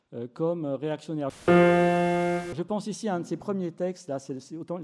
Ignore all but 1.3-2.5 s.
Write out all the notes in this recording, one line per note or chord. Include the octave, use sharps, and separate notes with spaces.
F3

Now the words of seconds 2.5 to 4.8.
Je pense ici à un de ses premiers textes, là, c'est autant.